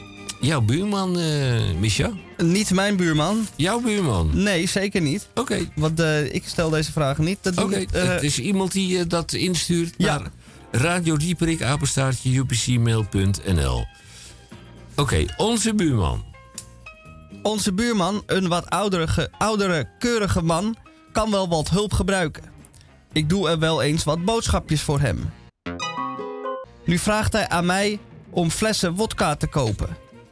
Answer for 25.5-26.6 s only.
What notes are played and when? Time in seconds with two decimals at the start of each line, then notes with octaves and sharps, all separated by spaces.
25.66 F2
25.80 C3 E3 G#5 B5 D#6
25.97 C3 C4 C#6
26.17 C4 G#4 B4
26.44 C5 C6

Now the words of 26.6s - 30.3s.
Nu vraagt hij aan mij om flessen wodka te kopen.